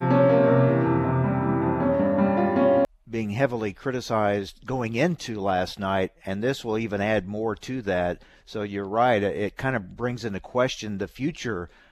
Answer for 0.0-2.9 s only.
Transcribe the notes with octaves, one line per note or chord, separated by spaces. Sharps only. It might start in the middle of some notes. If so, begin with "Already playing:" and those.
Already playing: C3 F3
C#4
A#3
C3
E3
F2
C3
G3
E3
F2
C#4
G2
G3
F4
C#4